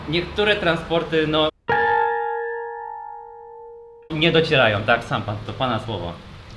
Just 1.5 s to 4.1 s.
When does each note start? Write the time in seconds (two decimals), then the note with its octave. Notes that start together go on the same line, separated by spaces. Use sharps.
1.69 A#4 G#5 A5